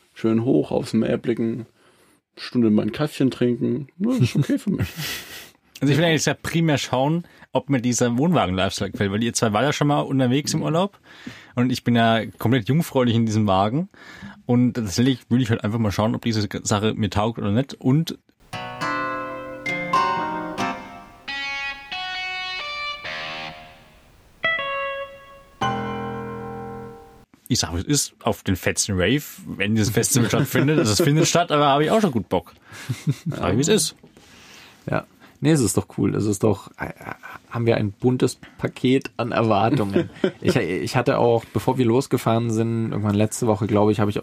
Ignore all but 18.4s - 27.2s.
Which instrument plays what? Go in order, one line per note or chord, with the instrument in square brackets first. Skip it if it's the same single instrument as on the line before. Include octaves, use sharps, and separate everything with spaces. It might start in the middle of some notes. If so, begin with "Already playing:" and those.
[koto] B2 F#3
[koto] D4 E4 [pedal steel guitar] C5
[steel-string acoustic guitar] D3 F3 [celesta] C7
[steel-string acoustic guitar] A2 C5 A#5 [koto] G3 F#4 [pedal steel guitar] C#5 [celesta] C6
[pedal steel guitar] F3 D#4 F6
[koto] F3 A#3 A4 [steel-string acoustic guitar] G3 C4 [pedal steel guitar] C5 G5
[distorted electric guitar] C#4
F#4
F#4
D5
D#2
[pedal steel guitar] E5
C#5
[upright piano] E1 G5 C6 F#6 F#7